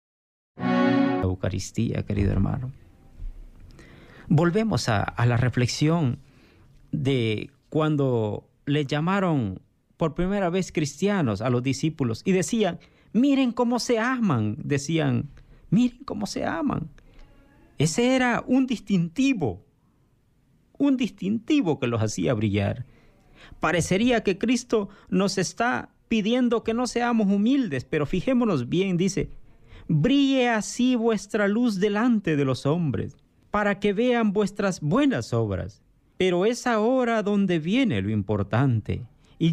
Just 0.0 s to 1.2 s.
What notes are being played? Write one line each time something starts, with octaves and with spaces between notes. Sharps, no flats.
B2 F#3 C#4 F#4